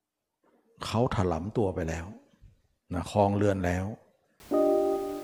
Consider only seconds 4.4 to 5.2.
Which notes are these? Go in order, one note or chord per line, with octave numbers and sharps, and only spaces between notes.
D4 F4 G4 D#5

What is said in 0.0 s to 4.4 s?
เขาถลำตัวไปแล้วนะครองเรือนแล้ว